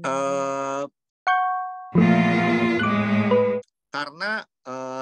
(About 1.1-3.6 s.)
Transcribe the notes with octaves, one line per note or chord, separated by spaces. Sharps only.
F#5 C#6 G6
E2 A#2 F3 A3 F4
A2 G#3 D6 F#6
B4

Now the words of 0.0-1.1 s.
eh,